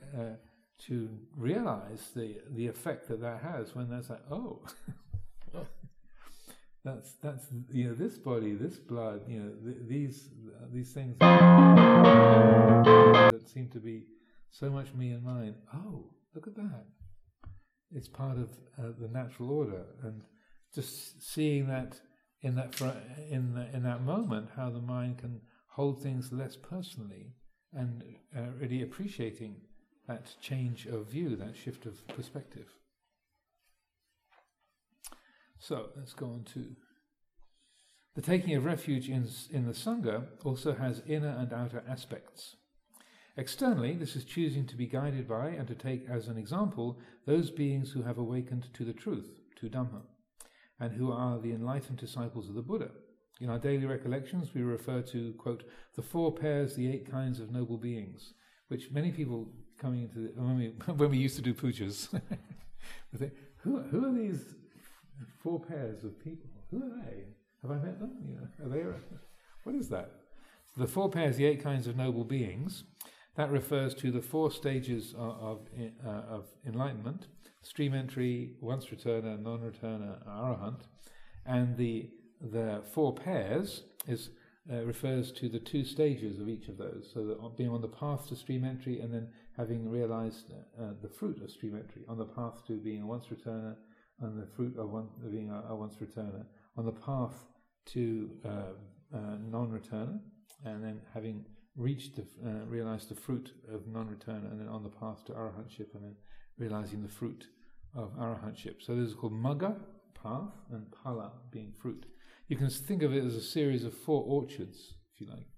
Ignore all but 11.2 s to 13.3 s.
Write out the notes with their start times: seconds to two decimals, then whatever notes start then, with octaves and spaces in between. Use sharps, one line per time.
11.21 F3 C5 D#5
11.40 F3
11.58 C#4
11.76 A#3 C5 D#5
11.95 F3
12.04 A#4 C#5
12.13 A#2
12.31 A3
12.51 A#2
12.69 A#2
12.86 A#2 A4 C5
13.05 A#2
13.14 C5 D#5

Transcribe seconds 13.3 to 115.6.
that seem to be so much me and mine. Oh, look at that! It's part of uh, the natural order, and just seeing that in that in the, in that moment how the mind can hold things less personally and uh, really appreciating that change of view, that shift of perspective. So let's go on to the taking of refuge in, in the Sangha also has inner and outer aspects. Externally, this is choosing to be guided by and to take as an example those beings who have awakened to the truth, to Dhamma, and who are the enlightened disciples of the Buddha. In our daily recollections, we refer to, quote, the four pairs, the eight kinds of noble beings, which many people coming into the, when we, when we used to do pujas, think, who, who are these four pairs of people? Who are they? Have I met them? You know, are they? What is that? The four pairs, the eight kinds of noble beings. That refers to the four stages of, of, uh, of enlightenment: stream entry, once returner, non-returner, arahant, and the the four pairs is uh, refers to the two stages of each of those. So being on the path to stream entry and then having realized uh, the fruit of stream entry, on the path to being a once returner and the fruit of, one, being a, a once returner, on the path to uh, uh, non-returner, and then having reached the, uh, realized the fruit of non-return, and then on the path to arahantship, and then realizing the fruit of arahantship. So this is called magga, path, and phala being fruit. You can think of it as a series of four orchards, if you like.